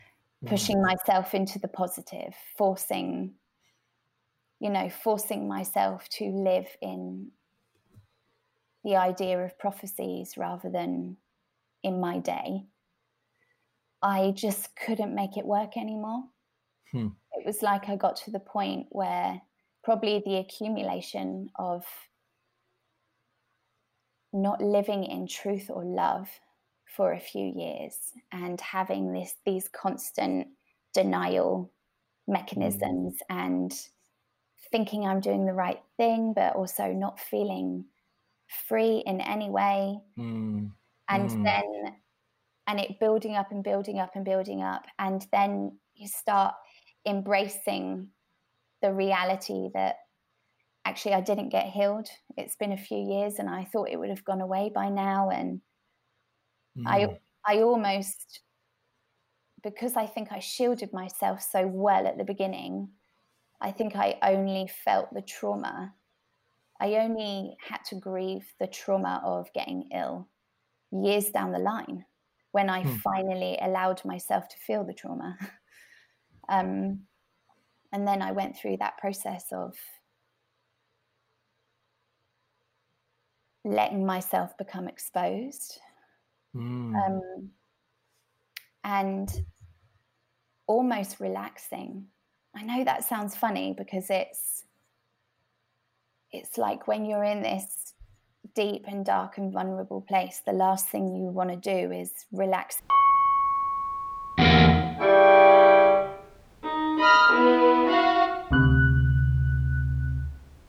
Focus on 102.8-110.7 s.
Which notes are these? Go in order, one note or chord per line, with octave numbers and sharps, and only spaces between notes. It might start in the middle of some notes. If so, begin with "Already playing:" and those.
C#6
E2 A#3 F#5
C#3 G3 E4 G5
D#4
D#5 B5 F6
B3 E4
F#4 F5
D2 C3 F#6